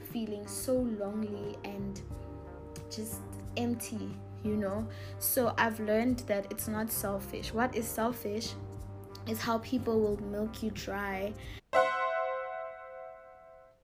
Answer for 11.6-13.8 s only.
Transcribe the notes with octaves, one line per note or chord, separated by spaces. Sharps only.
C5 E5 F#5 C6